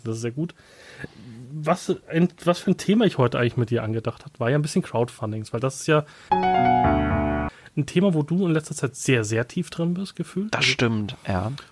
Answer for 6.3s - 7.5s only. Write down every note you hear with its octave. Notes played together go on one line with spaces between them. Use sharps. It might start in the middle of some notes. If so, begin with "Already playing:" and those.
F#3 G#5
F#5
B2 F5
F#5
D2
D2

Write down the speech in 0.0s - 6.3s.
Das ist sehr gut. Was, was für ein Thema ich heute eigentlich mit dir angedacht habe, war ja ein bisschen Crowdfundings, weil das ist ja